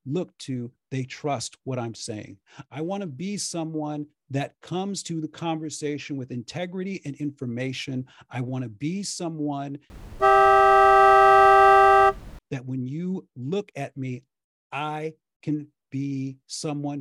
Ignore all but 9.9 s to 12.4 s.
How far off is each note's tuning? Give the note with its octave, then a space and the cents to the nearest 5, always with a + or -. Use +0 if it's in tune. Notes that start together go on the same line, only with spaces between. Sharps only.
G4 +0 E5 -45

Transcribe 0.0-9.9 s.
look to, they trust what I'm saying. I want to be someone that comes to the conversation with integrity and information. I want to be someone